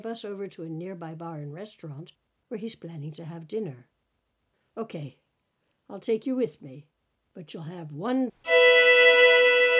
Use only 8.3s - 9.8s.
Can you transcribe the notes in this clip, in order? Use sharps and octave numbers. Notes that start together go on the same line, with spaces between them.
B4 E5